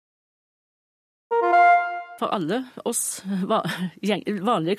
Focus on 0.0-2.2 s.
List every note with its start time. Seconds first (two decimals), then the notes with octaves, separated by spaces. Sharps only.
1.31 A#4
1.42 F4
1.53 F5